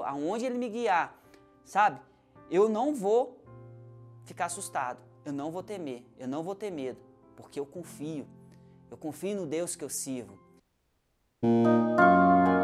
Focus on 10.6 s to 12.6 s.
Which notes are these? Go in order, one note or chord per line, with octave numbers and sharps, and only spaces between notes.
A#2
D#4
F#2 F4 C#6
A#3 F#5 G#5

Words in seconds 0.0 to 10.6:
aonde ele me guiar, sabe? Eu não vou ficar assustado, eu não vou temer, eu não vou ter medo, porque eu confio. Eu confio no Deus que eu sirvo.